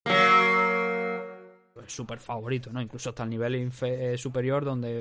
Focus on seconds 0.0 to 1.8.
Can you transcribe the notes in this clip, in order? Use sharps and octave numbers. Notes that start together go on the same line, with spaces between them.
F#3 A#3